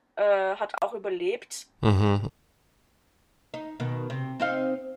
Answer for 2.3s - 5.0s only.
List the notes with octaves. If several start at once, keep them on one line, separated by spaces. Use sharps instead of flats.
D#4
B2 D#3
C3
C4 D#4 F5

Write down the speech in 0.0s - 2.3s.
äh, hat auch überlebt. Mhm.